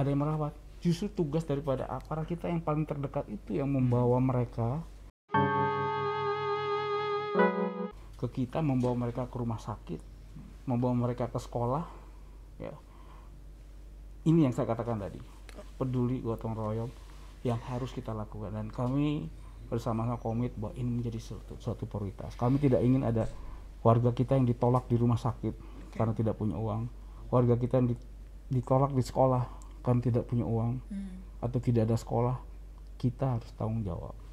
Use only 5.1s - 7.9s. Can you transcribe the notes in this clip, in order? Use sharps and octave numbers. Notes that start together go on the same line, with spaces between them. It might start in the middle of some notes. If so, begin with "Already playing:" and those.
G2 C#3 G#4 A5 C#6 G6
F#3 G#3 B4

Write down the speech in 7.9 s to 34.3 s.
ke kita, membawa mereka ke rumah sakit, membawa mereka ke sekolah. Ya. Ini yang saya katakan tadi, peduli gotong royong yang harus kita lakukan dan kami bersama-sama komit bahwa ini menjadi suatu, suatu prioritas. Kami tidak ingin ada warga kita yang ditolak di rumah sakit karena tidak punya uang, warga kita yang di- ditolak di sekolah karena tidak punya uang Hmm. atau tidak ada sekolah, kita harus tanggung jawab.